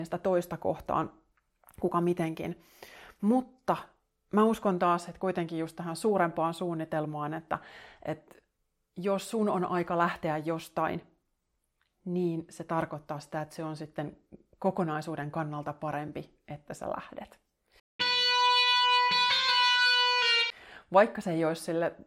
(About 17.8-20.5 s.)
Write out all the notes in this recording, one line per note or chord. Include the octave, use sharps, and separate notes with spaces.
B4
B4
C5
B4
A#4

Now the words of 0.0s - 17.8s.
sitä toista kohtaan, kuka mitenkin. Mutta mä uskon taas, että kuitenkin just tähän suurempaan suunnitelmaan, että, että jos sun on aika lähteä jostain, niin se tarkoittaa sitä, että se on sitten kokonaisuuden kannalta parempi, että sä lähdet.